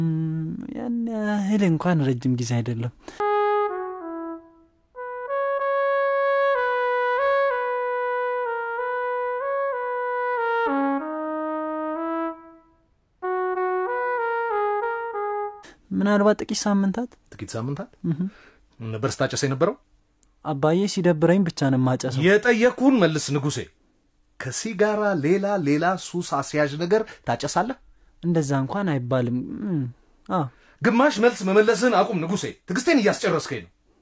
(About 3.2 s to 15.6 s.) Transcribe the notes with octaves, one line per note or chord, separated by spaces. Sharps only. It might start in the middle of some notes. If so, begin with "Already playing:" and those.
Already playing: G#4
F#4
E4
B4
C#5
C#5
B4
C#5
B4
A#4
B4
C#5
B4
A#4
C#4
D#4
E4
F#4
F#4
B4
A#4
G#4
A#4
G#4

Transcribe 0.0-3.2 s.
ያን ያህል እንኳን ረጅም ጊዜ አይደለም።